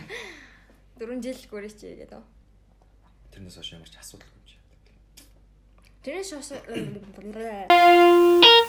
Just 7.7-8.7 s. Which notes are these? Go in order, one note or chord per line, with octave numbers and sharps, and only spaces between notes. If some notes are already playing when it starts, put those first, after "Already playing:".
Already playing: F4 F5
A#4